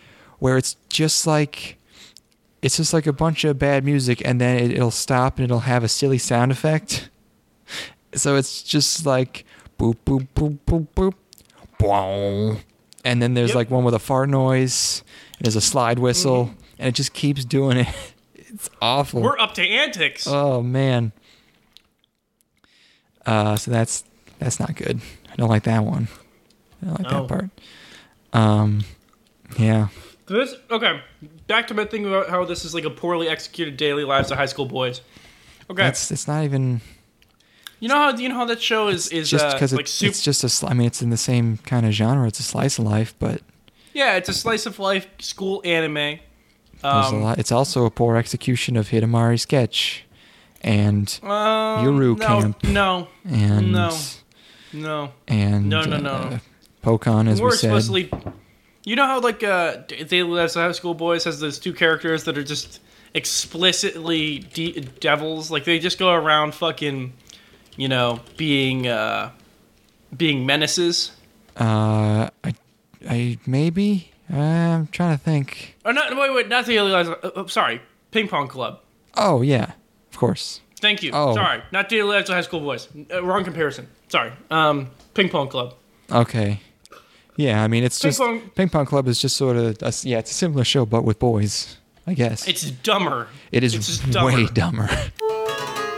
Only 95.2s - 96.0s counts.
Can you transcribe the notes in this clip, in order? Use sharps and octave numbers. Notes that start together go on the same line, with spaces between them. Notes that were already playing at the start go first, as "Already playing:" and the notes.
Already playing: A4
A3
B2 C#5
G#3 B4
A4
A2 F4 G#4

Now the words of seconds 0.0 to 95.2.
where it's just like it's just like a bunch of bad music and then it, it'll stop and it'll have a silly sound effect. So it's just like boop boop boop boop boop. Boom. And then there's Yep. like one with a fart noise. And there's a slide whistle, Mm-hmm. and it just keeps doing it. It's awful. We're up to antics. Oh man. Uh, so that's that's not good. I don't like that one. I don't like No. that part. Um, yeah. This okay. Back to my thing about how this is like a poorly executed daily lives of high school boys. Okay, That's it's not even you know how you know how that show is is just uh, because like it's, it's just a. I mean, it's in the same kind of genre. It's a slice of life, but yeah, it's a slice of life school anime. Um, lot. It's also a poor execution of Hidamari sketch, and um, Yuru no, Camp. No, and No. No. and No, no, no. uh, Pokemon, as More we said. explicitly, you know how like uh, Daily Lives of High School Boys has those two characters that are just explicitly de- devils. Like they just go around fucking, you know, being uh, being menaces. Uh, I, I maybe. Uh, I'm trying to think. Oh, not wait, wait, not the Daily Lives. Uh, uh, sorry, Ping Pong Club. Oh yeah, of course. Thank you. Oh. Sorry, not Lives of High School Boys. Uh, wrong comparison. Sorry. Um, Ping Pong Club. Okay. Yeah, I mean it's Ping just Pong- Ping Pong Club is just sort of a, yeah, it's a similar show but with boys. I guess It's dumber. it is it's dumber. way dumber.